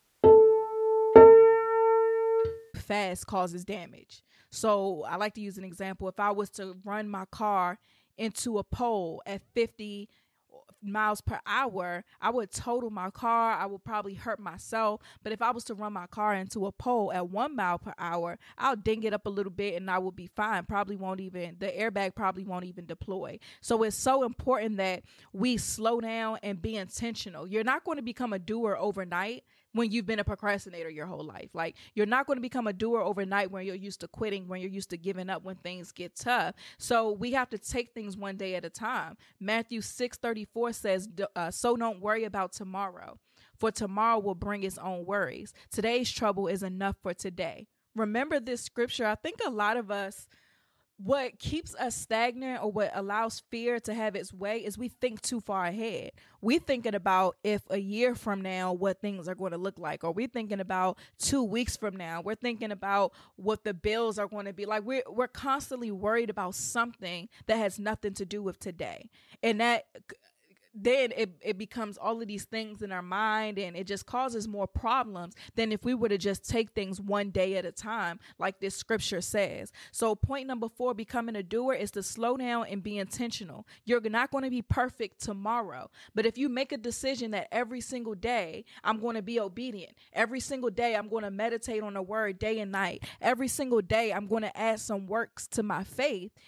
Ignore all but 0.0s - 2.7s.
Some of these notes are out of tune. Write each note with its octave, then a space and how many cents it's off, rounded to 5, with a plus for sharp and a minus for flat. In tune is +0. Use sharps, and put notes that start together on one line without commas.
A4 +0
A4 +40